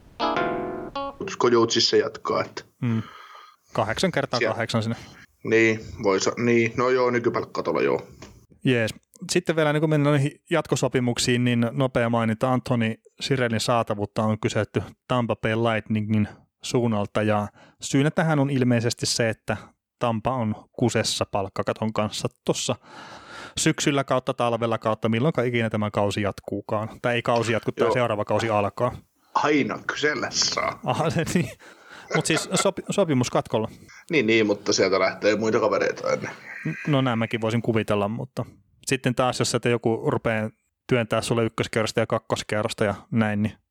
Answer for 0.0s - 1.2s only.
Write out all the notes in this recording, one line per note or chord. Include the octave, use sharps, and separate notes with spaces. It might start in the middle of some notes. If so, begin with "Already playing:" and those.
A#3 D4 E4 G#4
D2 G#2 B2 E3 F4 F5
C#4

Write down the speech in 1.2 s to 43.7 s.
Kojoutsissa jatkaa. Että mm. Kahdeksan kertaa Siellä. kahdeksan sinne. Niin, voi sa- niin, no joo, nykypalkkatolla joo. Jees. Sitten vielä niin kun mennään noihin jatkosopimuksiin, niin nopea mainita Antoni Sirelin saatavuutta on kysytty Tampa Bay Lightningin suunnalta ja syynä tähän on ilmeisesti se, että Tampa on kusessa palkkakaton kanssa tuossa syksyllä kautta talvella kautta, milloin ikinä tämä kausi jatkuukaan. Tai ei kausi jatku, tai seuraava kausi alkaa. Aina kysellä saa. Aha, niin. Mutta siis sopi, sopimus katkolla. Niin, niin, mutta sieltä lähtee muita kavereita ennen. No näin mäkin voisin kuvitella, mutta sitten taas jos että joku rupeaa työntää sulle ykköskerrosta ja kakkoskerrosta ja näin, niin